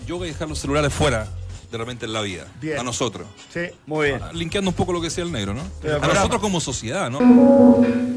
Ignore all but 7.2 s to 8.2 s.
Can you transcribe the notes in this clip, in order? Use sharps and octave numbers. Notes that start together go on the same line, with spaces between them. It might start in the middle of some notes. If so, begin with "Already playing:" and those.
Already playing: B3
A#3
C#4
A#3
B3
A#3
B3